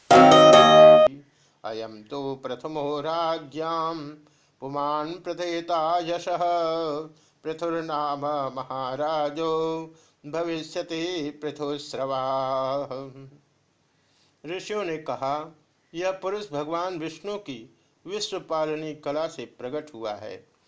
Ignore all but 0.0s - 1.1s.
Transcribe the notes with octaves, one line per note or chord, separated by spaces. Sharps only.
D#3 F#3 C4 F5
D#5
D#2 D#5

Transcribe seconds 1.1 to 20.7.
अयं तु प्रथमो राज्ञां पुमान् प्रथेता यशः, पृथुर्नाम महाराजो भविष्यति पृथुश्रवा ऋषियों ने कहा, यह पुरुष भगवान विष्णु की विश्व पालनी कला से प्रकट हुआ है,